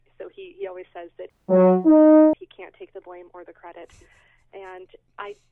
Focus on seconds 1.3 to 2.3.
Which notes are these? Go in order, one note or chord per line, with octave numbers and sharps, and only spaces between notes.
F#3
D#4